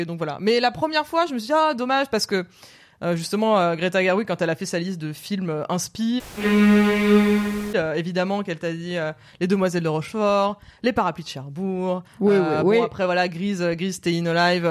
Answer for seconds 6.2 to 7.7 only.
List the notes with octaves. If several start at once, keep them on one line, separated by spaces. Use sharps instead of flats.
G#3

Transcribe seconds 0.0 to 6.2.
Donc voilà. Mais la première fois, je me suis dit ah dommage parce que euh, justement euh, Greta Gerwig quand elle a fait sa liste de films euh, inspi,